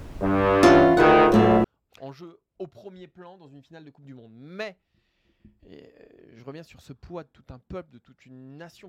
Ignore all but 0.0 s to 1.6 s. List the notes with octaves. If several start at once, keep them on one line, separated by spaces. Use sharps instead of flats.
G2
E3 C#4 F4 F#5
D2 D#3 G#4 B4 F#5
B1 A2 A3 A#3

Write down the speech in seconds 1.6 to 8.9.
en jeu au premier plan dans une finale de Coupe du Monde, mais et, euh, je reviens sur ce poids de tout un peuple, de toute une nation,